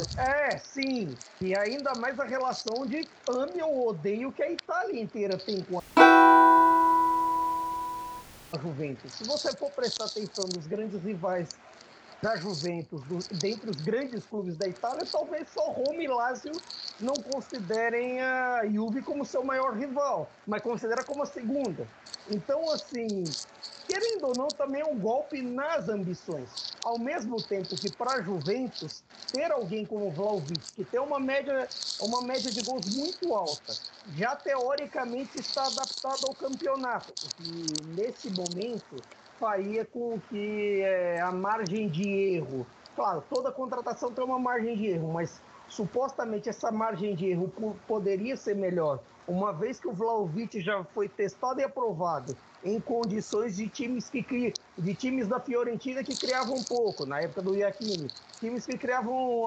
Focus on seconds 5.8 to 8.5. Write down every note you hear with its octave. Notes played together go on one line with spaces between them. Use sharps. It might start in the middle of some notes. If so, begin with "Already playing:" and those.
E4 F#4 B4 G5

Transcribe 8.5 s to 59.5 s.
a Juventus. Se você for prestar atenção nos grandes rivais da Juventus, do, dentre os grandes clubes da Itália, talvez só Roma e Lazio não considerem a Juve como seu maior rival, mas considera como a segunda. Então, assim, querendo ou não, também é um golpe nas ambições. Ao mesmo tempo que para a Juventus, ter alguém como Vlaovic, que tem uma média, uma média de gols muito alta, já teoricamente está adaptado ao campeonato, e nesse momento faria com que é, a margem de erro, claro, toda contratação tem uma margem de erro, mas supostamente essa margem de erro poderia ser melhor, uma vez que o Vlaovic já foi testado e aprovado em condições de times que cri... de times da Fiorentina que criavam um pouco na época do Iachini, times que criavam